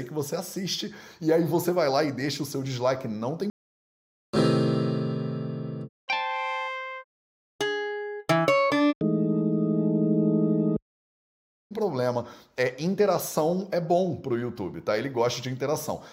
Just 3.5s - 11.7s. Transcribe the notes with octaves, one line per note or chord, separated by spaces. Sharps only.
A2 C3 D#3 E3
C5 G5 A5
G#4
E3
C#5
D4
E3 G#3 A3 D#4